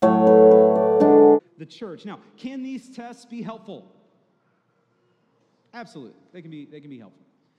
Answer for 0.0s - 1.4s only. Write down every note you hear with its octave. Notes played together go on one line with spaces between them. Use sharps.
A2 F#3 A3 C#5
B4
B4
D5
D3 G#3 D4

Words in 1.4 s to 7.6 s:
the church. Now, can these tests be helpful? Absolutely, they can be, they can be helpful.